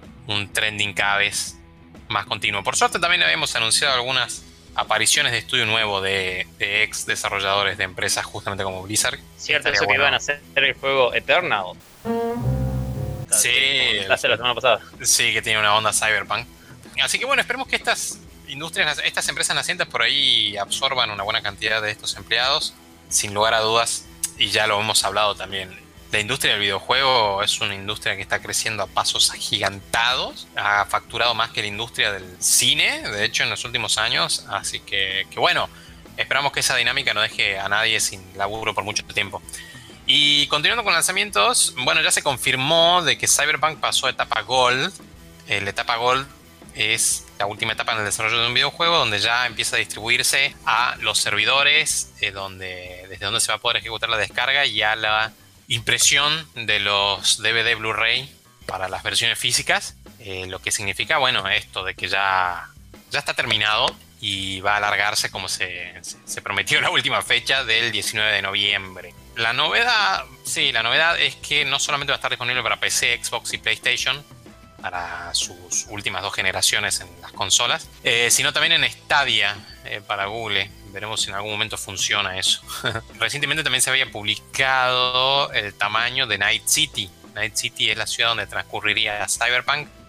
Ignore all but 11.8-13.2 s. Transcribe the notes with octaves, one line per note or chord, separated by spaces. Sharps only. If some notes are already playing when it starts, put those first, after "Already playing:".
A#3
C2 B2
C#2 G#2